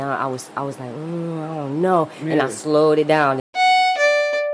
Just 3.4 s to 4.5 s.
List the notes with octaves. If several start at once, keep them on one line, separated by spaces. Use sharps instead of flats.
F#5
D5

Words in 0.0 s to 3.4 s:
now I was I was like, mm, "I don't know," and I slowed it down,